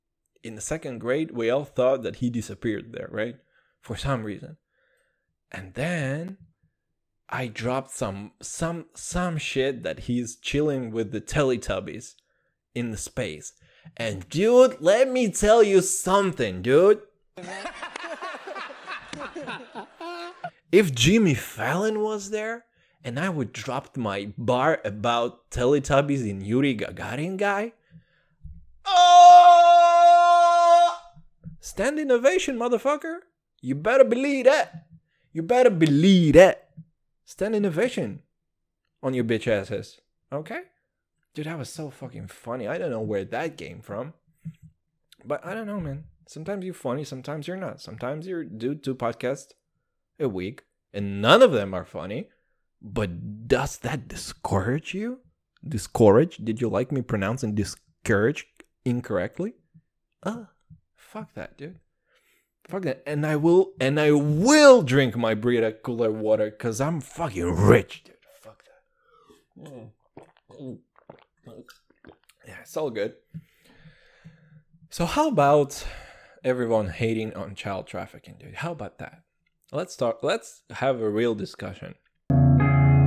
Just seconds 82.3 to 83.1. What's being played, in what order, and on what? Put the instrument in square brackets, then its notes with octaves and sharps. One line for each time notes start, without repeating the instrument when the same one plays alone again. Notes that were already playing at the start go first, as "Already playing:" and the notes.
Already playing: [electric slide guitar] E2 C#3
E2 C#3 G#4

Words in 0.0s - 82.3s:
in the second grade, we all thought that he disappeared there, right? For some reason. And then I dropped some some some shit that he's chilling with the Teletubbies in the space. And dude, let me tell you something, dude. if Jimmy Fallon was there and I would drop my bar about Teletubbies in Yuri Gagarin guy, oh, standing ovation, motherfucker. You better believe that. You better believe that. Standing ovation on your bitch asses. Okay? Dude, that was so fucking funny. I don't know where that came from. But I don't know, man. Sometimes you're funny, sometimes you're not. Sometimes you do two podcasts a week, and none of them are funny. But does that discourage you? Discourage? Did you like me pronouncing discourage incorrectly? Uh, fuck that, dude. Fuck that. And I will, and I will drink my Brita cooler water because I'm fucking rich, dude. Fuck that. Yeah, it's all good. So how about everyone hating on child trafficking, dude? How about that? Let's talk Let's have a real discussion